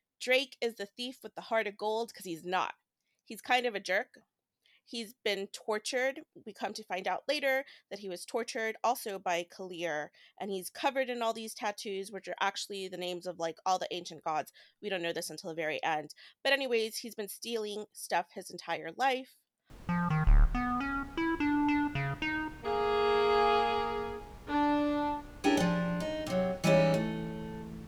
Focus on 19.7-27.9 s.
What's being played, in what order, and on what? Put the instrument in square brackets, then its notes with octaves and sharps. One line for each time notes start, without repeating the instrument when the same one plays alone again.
[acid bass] F3
D#3
D1
B3
C#4
E4
D4
D4
C#3
D#4
[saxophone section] A#3 G#4
[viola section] D4
[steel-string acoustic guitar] C#4 D4 E4 G4 G#4 A#4
F3 D4
D#4
C3 F#3
E3 G3 G#3 C#4 D#4 E4
A3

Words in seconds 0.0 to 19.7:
Drake is the thief with the heart of gold because he's not. He's kind of a jerk. He's been tortured. We come to find out later that he was tortured also by Kalir, and he's covered in all these tattoos, which are actually the names of like all the ancient gods. We don't know this until the very end. But, anyways, he's been stealing stuff his entire life.